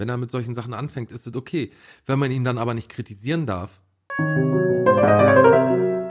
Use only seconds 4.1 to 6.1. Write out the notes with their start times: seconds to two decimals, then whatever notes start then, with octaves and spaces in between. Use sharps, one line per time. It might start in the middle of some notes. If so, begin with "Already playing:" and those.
Already playing: C#5
4.19 D#3
4.36 C3
4.53 F#3
4.69 B2
4.86 G#2 C5
4.97 D5
5.03 G#2 D#5
5.19 C3 D5
5.28 C#5
5.36 C3 C5
5.44 A#4
5.52 C3 E5
5.70 F#3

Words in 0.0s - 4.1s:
Wenn er mit solchen Sachen anfängt, ist das okay. Wenn man ihn dann aber nicht kritisieren darf,